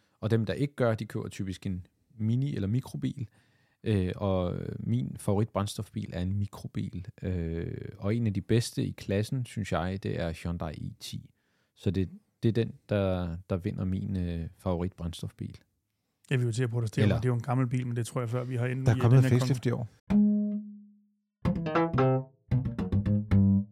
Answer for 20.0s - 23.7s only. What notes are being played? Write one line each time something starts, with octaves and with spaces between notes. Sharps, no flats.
G#3
F3
E3
D#3
E3
B2
C3
B2
A#2
F#2
G2
G#2
G2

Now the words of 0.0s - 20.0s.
Og dem der ikke gør, de køber typisk en mini- eller mikrobil, øh, og min favoritbrændstofbil er en mikrobil. Øh, og en af de bedste i klassen, synes jeg, det er Hyundai i10. Så det, det er den, der, der vinder min øh, favoritbrændstofbil. Jeg vil jo til at protestere, Eller- det er jo en gammel bil, men det tror jeg før, vi har inden Der er kommet den en facelift i år.